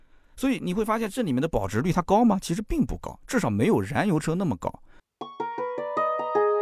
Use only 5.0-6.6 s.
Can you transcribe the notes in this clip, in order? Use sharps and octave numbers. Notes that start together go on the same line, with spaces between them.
C#6
A#4
B4
D5
D#5
A#5
G#4